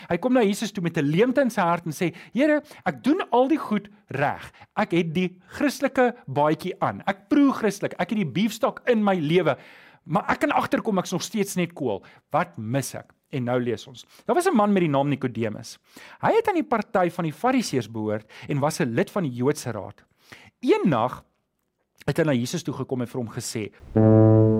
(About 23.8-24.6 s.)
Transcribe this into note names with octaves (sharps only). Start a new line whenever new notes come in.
A2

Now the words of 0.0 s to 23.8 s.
Hy kom na Jesus toe met 'n leemte in sy hart en sê: "Here, ek doen al die goed reg. Ek het die Christelike baadjie aan. Ek proe Christelik. Ek het die beefstok in my lewe. Maar ek kan agterkom ek's nog steeds net kool. Wat mis ek?" En nou lees ons. Daar was 'n man met die naam Nikodemus. Hy het aan die party van die Fariseërs behoort en was 'n lid van die Joodse raad. Eendag het hy na Jesus toe gekom en vir hom gesê: